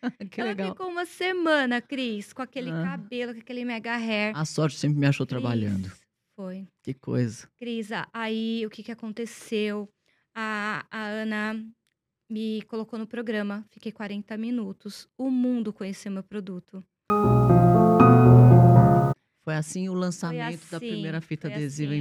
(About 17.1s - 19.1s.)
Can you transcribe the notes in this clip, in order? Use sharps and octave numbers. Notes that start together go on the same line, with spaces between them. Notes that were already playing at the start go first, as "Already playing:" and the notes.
Already playing: G#3 D#6
B1
F3
A3
B2 D#6
E1
F3
C#2